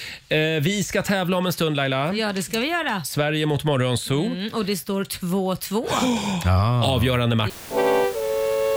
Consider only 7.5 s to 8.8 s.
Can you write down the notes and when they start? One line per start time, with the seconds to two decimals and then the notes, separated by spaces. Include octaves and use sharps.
7.71 D3 A3 C#4 G4 B4
8.13 A4 C#5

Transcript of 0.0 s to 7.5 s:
Eh, vi ska tävla om en stund Laila. Ja, det ska vi göra. Sverige mot Morgonzoo. Mm, och det står 2-2. Avgörande match.